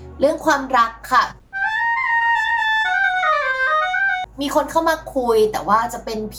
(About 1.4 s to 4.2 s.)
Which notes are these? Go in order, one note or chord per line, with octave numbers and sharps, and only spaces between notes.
G5
A5
A#5
C6
A#5
A#5
A5
A#5
A5
F#5
G5
F#5
F#5
D#5
D5
C5
C5
D#5
F#5
G5
F#5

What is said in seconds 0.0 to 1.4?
เรื่องความรักค่ะ